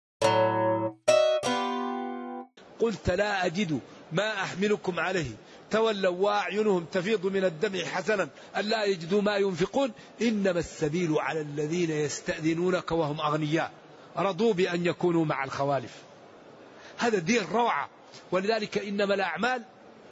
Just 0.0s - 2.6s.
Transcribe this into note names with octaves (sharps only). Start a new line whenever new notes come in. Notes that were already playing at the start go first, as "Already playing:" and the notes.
A2 F#3
F#4 D#5 E5
B3 F4 G4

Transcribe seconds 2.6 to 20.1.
قلت لا أجد ما أحملكم عليه. تولوا وأعينهم تفيض من الدمع حسنا. ألا يجدوا ما ينفقون؟ إنما السبيل على الذين يستأذنونك وهم أغنياء. رضوا بأن يكونوا مع الخوالف. هذا دين روعة. ولذلك إنما الأعمال